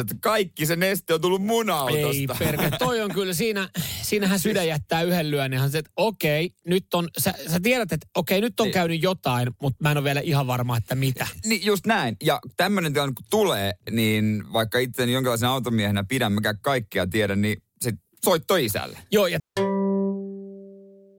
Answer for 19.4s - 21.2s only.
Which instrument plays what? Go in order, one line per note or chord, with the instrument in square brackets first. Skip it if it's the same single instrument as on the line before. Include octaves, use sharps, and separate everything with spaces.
[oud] G3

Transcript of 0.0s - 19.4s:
että kaikki se neste on tullut mun Ei autosta. perkele, toi on kyllä siinä, siinähän sydän jättää yhden lyönnin. Se, että okei, nyt on, sä, sä tiedät, että okei, nyt on Niin. käynyt jotain, mutta mä en ole vielä ihan varma, että mitä. Niin just näin. Ja tämmöinen tilanne kun tulee, niin vaikka itse jonkinlaisen automiehenä pidän, mikä kaikkea tiedä, niin soitto isälle. Joo, ja